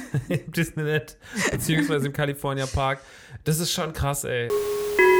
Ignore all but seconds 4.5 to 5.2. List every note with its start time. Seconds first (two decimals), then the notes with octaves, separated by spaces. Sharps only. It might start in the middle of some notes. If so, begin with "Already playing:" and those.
Already playing: G#4
4.99 F#4